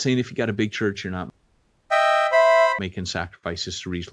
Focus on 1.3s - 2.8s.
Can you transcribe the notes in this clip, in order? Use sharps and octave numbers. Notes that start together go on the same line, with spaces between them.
D#5 E5 G5
C5 E5 B5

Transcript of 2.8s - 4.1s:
making sacrifices to reach